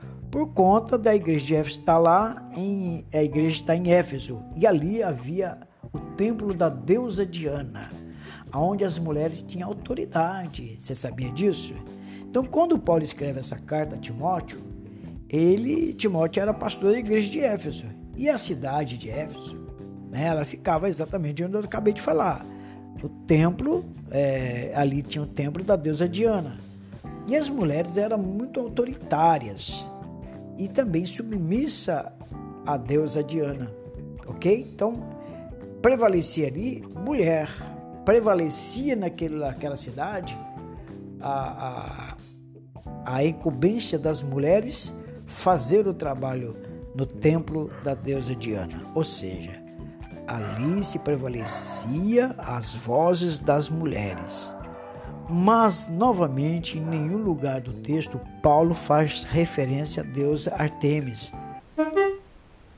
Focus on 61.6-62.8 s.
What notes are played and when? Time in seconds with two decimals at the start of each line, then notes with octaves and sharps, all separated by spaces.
61.78 D#4
61.96 G4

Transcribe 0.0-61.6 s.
por conta da igreja de Éfeso estar lá, em, a igreja está em Éfeso, e ali havia o templo da deusa Diana, onde as mulheres tinham autoridade. Você sabia disso? Então, quando Paulo escreve essa carta a Timóteo, ele, Timóteo era pastor da igreja de Éfeso, e a cidade de Éfeso, né, ela ficava exatamente onde eu acabei de falar. O templo, é, ali tinha o templo da deusa Diana. E as mulheres eram muito autoritárias e também submissa à deusa Diana, ok? Então, prevalecia ali mulher, prevalecia naquele, naquela cidade a, a, a incumbência das mulheres fazer o trabalho no templo da deusa Diana, ou seja, ali se prevalecia as vozes das mulheres. Mas, novamente, em nenhum lugar do texto Paulo faz referência a deusa Artemis,